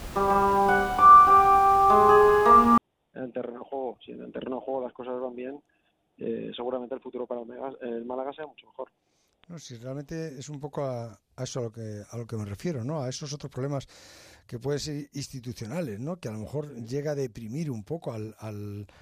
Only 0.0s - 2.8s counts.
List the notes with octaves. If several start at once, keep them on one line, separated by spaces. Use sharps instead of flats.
G3
G3
F#5
D6
G4
G#3
G#4
A#3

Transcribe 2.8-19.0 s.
en el terreno de juego. Si en el terreno de juego las cosas van bien, eh, seguramente el futuro para el, Málaga sea mucho mejor. No, si realmente es un poco a, eso a lo que a lo me refiero, ¿no? A esos otros problemas que pueden ser institucionales, ¿no? Que a lo mejor llega a deprimir un poco al, al,